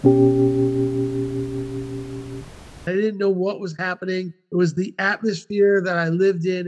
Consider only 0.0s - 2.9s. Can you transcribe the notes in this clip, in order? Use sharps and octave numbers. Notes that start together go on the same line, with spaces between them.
B2 C#4 G4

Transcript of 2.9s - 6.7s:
I didn't know what was happening. It was the atmosphere that I lived in.